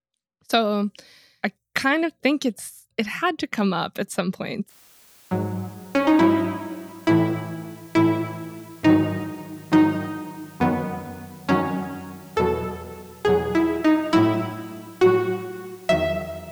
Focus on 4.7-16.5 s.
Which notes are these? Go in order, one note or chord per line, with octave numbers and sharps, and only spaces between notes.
G#2 F#3
C#4
D#4
G#2 F#3 E4
A2 E3 E4
A2 E3 E4
G#2 D#3 F#3 D#4
G#2 D#3 F#3 D#4
F#2 D#3 F#3 B3
F#2 D#3 F#3 C#4
E2 B2 F#3 A4
E2 B2 F#3 G#4
E4
D#4
A2 F#3 E4
A2 F#3 F#4
E2 D#3 F#3 E5